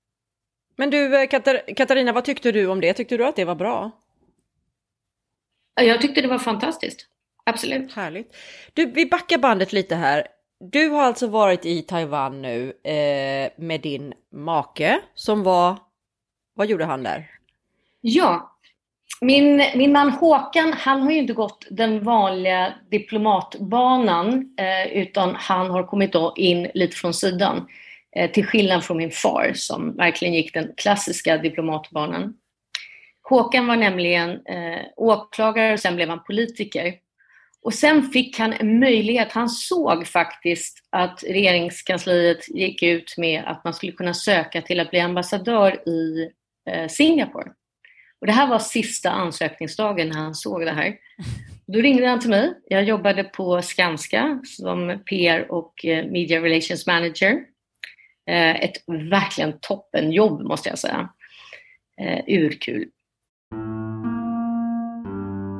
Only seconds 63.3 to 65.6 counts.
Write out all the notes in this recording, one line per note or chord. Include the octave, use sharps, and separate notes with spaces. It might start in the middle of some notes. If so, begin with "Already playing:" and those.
A2
A#3
G2